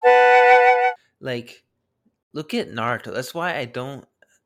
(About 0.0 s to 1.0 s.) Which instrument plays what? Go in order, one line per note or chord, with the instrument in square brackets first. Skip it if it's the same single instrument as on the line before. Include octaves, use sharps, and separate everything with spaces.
[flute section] B4 F#5 A5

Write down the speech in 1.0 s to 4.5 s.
Like, look at Naruto. That's why I don't.